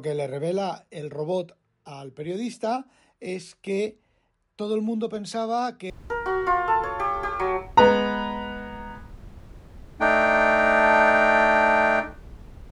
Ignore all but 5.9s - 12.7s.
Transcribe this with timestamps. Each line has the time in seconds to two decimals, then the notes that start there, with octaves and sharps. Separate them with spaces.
6.10 A#4
6.26 F#4
6.47 F4
6.68 A4
6.83 C#5
7.00 G4
7.23 G4
7.40 F#3
7.77 G#3 B3 B4 A#5
10.00 A3 D4 D#4 G5